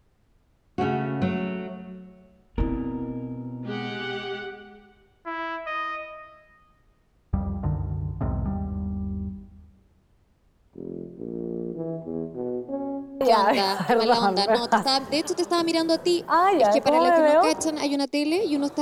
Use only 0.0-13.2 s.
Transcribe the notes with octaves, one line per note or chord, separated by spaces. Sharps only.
C#3 A3 C#4 F#4
F#3 A3
B2 C4 E4 A#4
G#3 G4 F#5
E4
D#5
C2 F2 G3
C2 F#2 D3 D#3
B1 E2 G#2 C3
G1 D#2 G3
F1
A#1
E3
E2
B2
C#4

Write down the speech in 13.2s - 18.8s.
¿Qué ya, onda? Qué mala perdón, onda. No, te perdón. estaba- de hecho te estaba mirando a ti. Ah, ya, Es que para ¿cómo los que me no veo? cachan, hay una tele y uno está